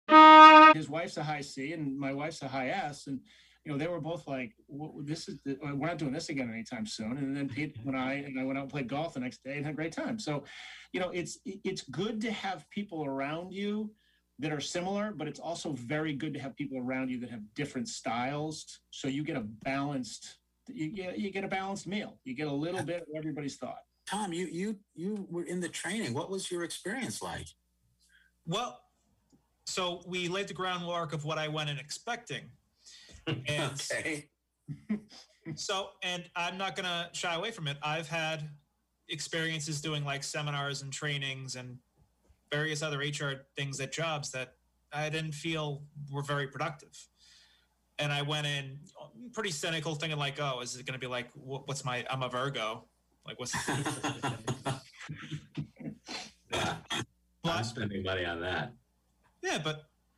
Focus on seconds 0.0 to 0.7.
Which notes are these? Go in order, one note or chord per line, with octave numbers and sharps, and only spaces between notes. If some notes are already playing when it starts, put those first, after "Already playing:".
D#4